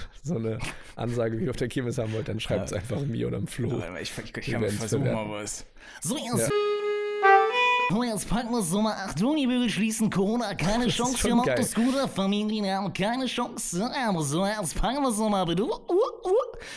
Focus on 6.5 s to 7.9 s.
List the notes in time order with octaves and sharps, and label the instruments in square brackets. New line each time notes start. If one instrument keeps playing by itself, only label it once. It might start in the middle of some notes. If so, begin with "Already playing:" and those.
Already playing: [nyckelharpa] G#4
G#4
[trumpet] G4 [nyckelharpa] A4
[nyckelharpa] B4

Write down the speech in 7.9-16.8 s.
so, jetzt packen wir so mal. Achtung, die Bügel schließen. Corona, keine ist Chance. Wir machen das Gute. Familien haben keine Chance. Aber so, jetzt packen wir so mal bitte. Uh, uh, uh.